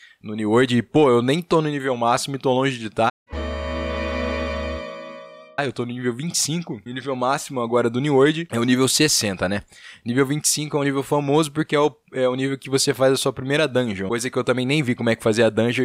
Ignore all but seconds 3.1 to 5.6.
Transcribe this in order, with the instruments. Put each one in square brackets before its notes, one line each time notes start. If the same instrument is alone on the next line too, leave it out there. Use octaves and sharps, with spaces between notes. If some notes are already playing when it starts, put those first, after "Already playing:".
[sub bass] D2 [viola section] E3 A3 B3 [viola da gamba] B4 C#5 [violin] D#5 D6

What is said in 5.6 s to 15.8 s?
Tá, eu tô no nível 25. E o nível máximo agora do New World é o nível 60, né? Nível 25 é um nível famoso porque é o, é o nível que você faz a sua primeira dungeon. Coisa que eu também nem vi como é que fazia a dungeon.